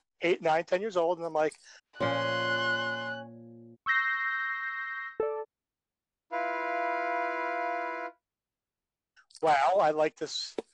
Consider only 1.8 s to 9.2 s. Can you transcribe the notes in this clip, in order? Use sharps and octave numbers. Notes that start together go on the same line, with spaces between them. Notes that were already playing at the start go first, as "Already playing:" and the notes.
A#2 F3 C#4 C6 F#6
C#6 E6 G6 A#6 C7
A4 D5
E4 F4 B4 F5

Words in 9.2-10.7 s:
wow, I like this